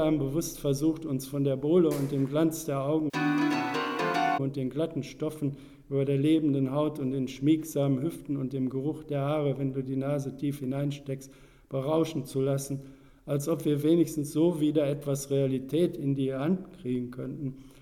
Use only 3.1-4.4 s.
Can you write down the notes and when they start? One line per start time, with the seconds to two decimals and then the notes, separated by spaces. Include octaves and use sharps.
3.13 D#3 B3 D4 F#4
3.38 B3 E4
3.50 B2 B3 C#4 F4 E5 A5
3.74 C4 D4 F#4 A#4
3.99 E3 G3 B3 F4 A4 C5
4.14 D4 F#4 F5 F#5